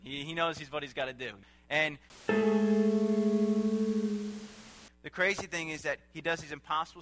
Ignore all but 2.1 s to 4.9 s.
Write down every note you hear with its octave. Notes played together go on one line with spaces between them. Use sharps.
G#3 A3 G#4 A4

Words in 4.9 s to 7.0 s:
the crazy thing is that he does these impossible